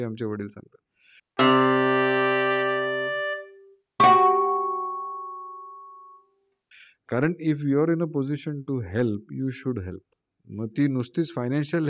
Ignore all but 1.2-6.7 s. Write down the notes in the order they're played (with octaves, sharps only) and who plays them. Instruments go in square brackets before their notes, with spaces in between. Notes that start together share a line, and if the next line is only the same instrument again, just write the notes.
[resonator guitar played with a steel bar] C3 [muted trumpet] G4 [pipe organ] D5
[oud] F#4 G4 [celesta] C#6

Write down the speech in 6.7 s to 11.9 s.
कारण if you are in a position to help you should help मग ती नुसतीच फायनान्शियल